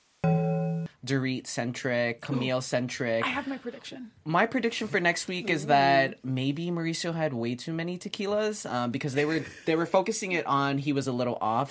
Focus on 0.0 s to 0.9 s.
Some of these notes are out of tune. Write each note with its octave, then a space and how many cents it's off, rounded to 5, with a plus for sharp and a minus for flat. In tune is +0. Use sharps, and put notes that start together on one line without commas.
E3 +0 C#5 -10